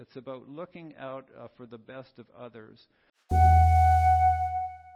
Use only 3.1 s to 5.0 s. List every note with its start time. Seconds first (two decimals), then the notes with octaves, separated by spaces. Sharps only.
3.31 E2 F#5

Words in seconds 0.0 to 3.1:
It's about looking out uh, for the best of others